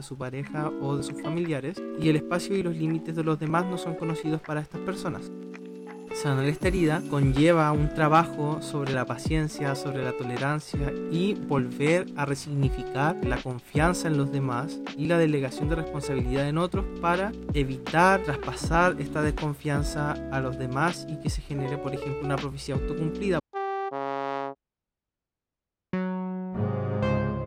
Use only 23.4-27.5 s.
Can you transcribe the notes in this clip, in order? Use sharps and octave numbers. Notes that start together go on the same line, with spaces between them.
G4
C#3
F#3
G#2 C3 G#3
C#2 C5